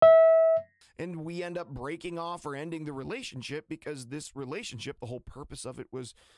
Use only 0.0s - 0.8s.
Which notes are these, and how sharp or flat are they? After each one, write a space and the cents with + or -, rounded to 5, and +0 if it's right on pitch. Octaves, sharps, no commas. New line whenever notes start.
E5 -25